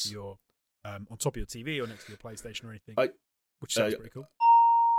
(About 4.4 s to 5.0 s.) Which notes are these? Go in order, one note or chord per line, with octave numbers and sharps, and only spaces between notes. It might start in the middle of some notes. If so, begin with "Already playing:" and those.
Already playing: A#5